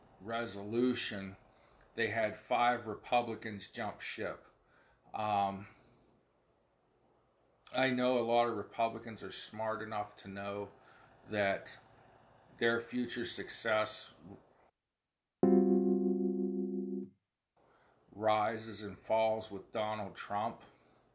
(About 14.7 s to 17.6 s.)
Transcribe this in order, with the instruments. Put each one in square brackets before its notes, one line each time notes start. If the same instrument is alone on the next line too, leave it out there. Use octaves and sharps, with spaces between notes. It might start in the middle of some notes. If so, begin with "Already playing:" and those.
[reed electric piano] G3 C4 F4 F#4